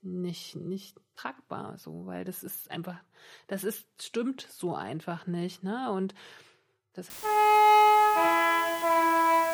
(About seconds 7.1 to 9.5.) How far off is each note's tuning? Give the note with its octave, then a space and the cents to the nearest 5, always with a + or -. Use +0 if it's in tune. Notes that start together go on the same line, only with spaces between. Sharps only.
G#4 +35
E4 +25
E4 +0